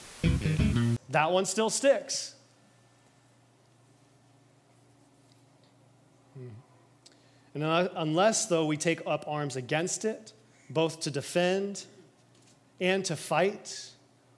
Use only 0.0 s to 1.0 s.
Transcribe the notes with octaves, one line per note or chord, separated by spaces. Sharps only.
C2 F2 E3
G2 D#3
C#2 F#2 G#3 A3
A#2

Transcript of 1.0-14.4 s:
That one still sticks. And unless, though, we take up arms against it, both to defend and to fight,